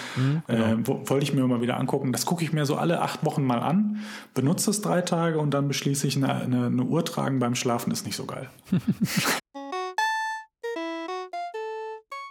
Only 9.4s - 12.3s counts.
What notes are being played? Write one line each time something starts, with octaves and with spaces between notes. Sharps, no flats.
C#4
F#4
A5
A#4
E4
F#4
F5
A4
C#6